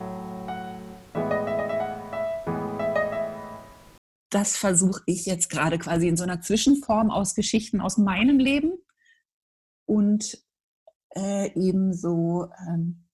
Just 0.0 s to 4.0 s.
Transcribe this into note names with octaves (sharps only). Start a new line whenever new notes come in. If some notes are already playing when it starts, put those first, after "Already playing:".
Already playing: A2 F#3 A3
F#5
A2 E3 G#3 B3 E5
D#5
E5
D#5
E5
F#5
E5
A2 E3 G#3 B3
E5
D#5
E5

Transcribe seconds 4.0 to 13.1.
das versuche ich jetzt gerade quasi in so einer Zwischenform aus Geschichten aus meinem Leben und äh, eben so ähm,